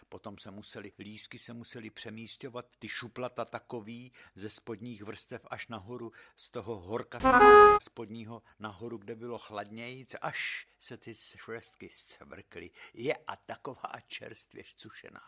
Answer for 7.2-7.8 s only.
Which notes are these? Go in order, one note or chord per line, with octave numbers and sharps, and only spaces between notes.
C4
B3
G#4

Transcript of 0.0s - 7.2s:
potom se museli, lísky se museli přemístěvat, ty šuplata takový ze spodních vrstev až nahoru, z toho horka